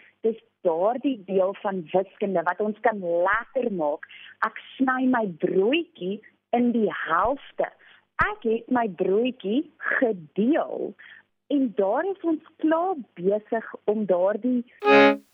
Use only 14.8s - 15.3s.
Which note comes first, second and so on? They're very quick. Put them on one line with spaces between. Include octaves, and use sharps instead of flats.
G#4 C#4 G#3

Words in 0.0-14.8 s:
dis daardie deel van wiskunde wat ons kan lekker maak. Ek sny my broodjie in die helfte. Ek het my broodjie gedeel en daar is ons klaar besig om daardie